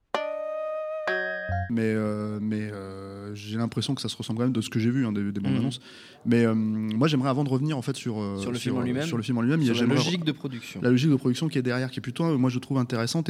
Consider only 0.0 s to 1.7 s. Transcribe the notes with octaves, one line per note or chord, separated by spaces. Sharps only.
D4 D#5
F#3 G6 G#6 A#6
F#2 F5